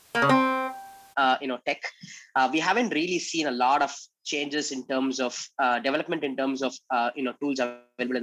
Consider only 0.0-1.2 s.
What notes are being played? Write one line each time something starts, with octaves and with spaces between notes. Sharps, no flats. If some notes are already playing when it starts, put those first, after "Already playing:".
A#3
C#3
C4